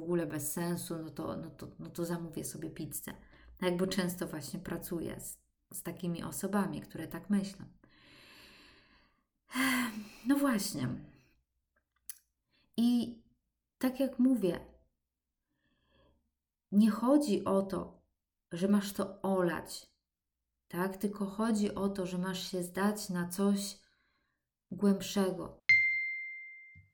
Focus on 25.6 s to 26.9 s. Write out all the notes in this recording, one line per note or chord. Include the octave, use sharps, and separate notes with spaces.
C7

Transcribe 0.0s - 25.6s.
ogóle bez sensu, no to, no to, no to zamówię sobie pizzę. Tak, bo często właśnie pracuję z, z takimi osobami, które tak myślą. No właśnie. I tak jak mówię, nie chodzi o to, że masz to olać, tak? Tylko chodzi o to, że masz się zdać na coś głębszego.